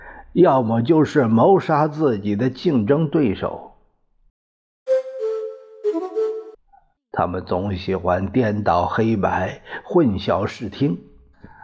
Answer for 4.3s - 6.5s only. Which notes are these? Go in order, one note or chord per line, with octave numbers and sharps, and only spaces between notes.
C5
A4
G#4
E4
F#4
A4